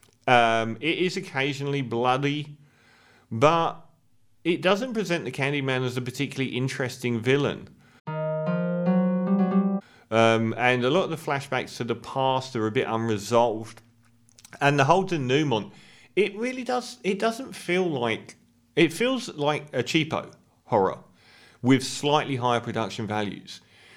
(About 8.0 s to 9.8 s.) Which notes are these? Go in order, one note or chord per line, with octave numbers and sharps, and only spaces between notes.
D#3
F3
F#3
G3
F#3
G3